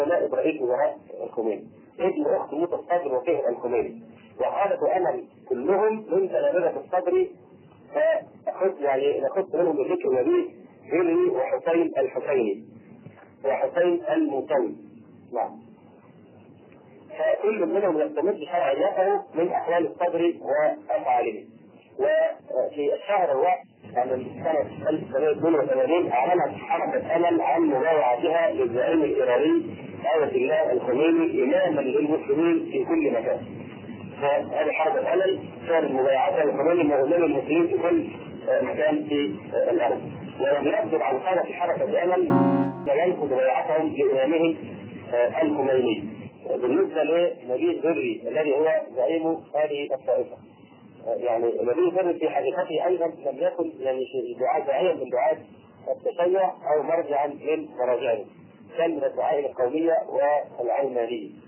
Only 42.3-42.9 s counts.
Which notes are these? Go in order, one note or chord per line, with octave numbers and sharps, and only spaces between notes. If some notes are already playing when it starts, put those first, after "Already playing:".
Already playing: C3 F#3 C#4 F4